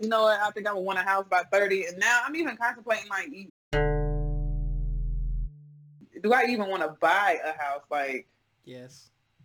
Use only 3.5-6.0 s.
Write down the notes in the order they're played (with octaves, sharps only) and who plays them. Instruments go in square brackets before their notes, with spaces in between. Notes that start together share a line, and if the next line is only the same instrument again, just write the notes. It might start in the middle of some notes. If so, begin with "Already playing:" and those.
[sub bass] E1 [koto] D3